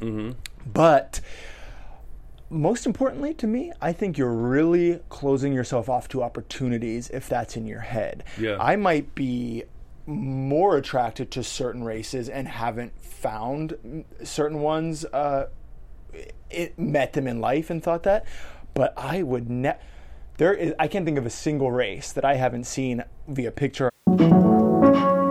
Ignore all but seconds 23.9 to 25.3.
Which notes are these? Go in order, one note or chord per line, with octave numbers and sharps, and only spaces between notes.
F#3
E3
F#3
A3
C#4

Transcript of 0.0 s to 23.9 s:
Mm-hmm. But most importantly to me, I think you're really closing yourself off to opportunities if that's in your head. Yeah. I might be more attracted to certain races and haven't found certain ones uh, it met them in life and thought that, but I would never. there is I can't think of a single race that I haven't seen via picture